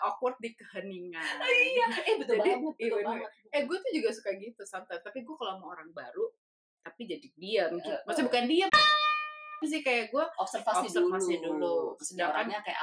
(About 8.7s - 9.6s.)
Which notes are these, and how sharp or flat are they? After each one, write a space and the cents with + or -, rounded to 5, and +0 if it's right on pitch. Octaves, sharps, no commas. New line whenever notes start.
D#5 -45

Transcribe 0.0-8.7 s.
awkward di keheningan. Iya. Eh betul Jadi, banget iya, betul bener. banget. eh gue tuh juga suka gitu sometimes tapi gue kalau mau orang baru tapi jadi diam gitu. Maksudnya bukan diam